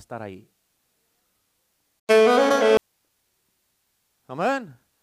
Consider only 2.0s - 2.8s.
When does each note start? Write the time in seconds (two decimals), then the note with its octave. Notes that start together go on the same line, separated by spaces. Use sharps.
2.09 A3
2.27 B3
2.38 C#4
2.50 C#4
2.62 A3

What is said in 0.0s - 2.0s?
estar ahí.